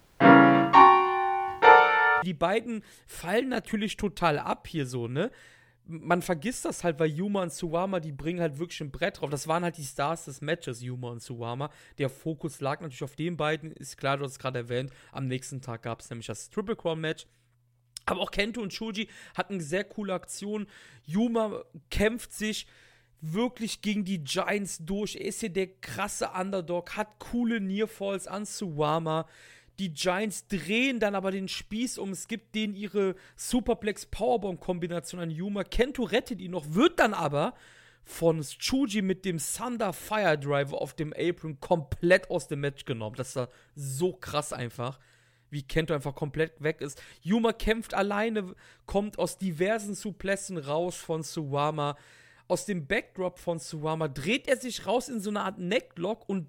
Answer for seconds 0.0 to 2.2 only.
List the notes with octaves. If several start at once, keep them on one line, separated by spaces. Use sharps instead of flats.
C#3 E3 G3 A#3 C#4 A#4
F#4 G5 A5 A#5 C6 C#6
A4 A#4 C5 D5 F#5 A5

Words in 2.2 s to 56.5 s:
Die beiden fallen natürlich total ab hier so, ne? Man vergisst das halt, weil Yuma und Suwama, die bringen halt wirklich ein Brett drauf. Das waren halt die Stars des Matches, Yuma und Suwama. Der Fokus lag natürlich auf den beiden, ist klar, du hast es gerade erwähnt. Am nächsten Tag gab es nämlich das Triple Crown Match. Aber auch Kento und Shuji hatten sehr coole Aktionen. Yuma kämpft sich wirklich gegen die Giants durch. Er ist hier der krasse Underdog, hat coole Nearfalls an Suwama. Die Giants drehen dann aber den Spieß um. Es gibt denen ihre Superplex Powerbomb Kombination an Yuma. Kento rettet ihn noch, wird dann aber von Chuji mit dem Thunder Fire Driver auf dem Apron komplett aus dem Match genommen. Das war so krass einfach, wie Kento einfach komplett weg ist. Yuma kämpft alleine, kommt aus diversen Suplessen raus von Suwama aus dem Backdrop von Suwama dreht er sich raus in so eine Art Necklock und